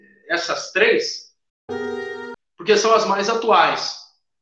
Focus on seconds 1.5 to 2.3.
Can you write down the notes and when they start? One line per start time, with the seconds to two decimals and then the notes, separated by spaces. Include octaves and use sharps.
1.69 B3 G4 G#4 A#4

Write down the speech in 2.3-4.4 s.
porque são as mais atuais.